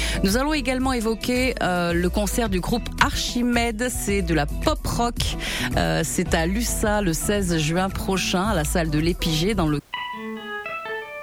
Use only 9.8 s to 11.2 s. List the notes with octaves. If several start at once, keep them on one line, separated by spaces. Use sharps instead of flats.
B5
A3
G#4
E5
A4
D5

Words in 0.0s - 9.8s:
Nous allons également évoquer le concert du groupe Archimède. C'est de la pop rock. Euh, c'est à Lussa le 16 juin prochain à la salle de l'Épigé dans le